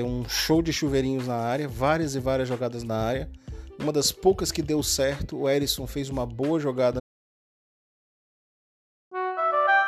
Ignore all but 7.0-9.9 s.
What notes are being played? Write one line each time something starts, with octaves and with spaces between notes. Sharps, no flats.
F#4
E5
D5
G5